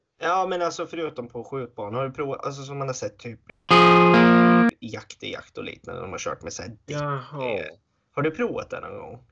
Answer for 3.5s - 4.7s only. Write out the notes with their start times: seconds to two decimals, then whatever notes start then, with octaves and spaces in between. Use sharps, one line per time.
3.71 F3 G#4
4.14 A#3